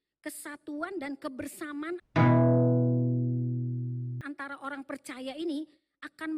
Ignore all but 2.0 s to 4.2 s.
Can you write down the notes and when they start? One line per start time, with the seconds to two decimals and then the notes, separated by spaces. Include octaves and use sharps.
2.16 B2 E3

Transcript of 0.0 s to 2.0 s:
kesatuan dan kebersamaan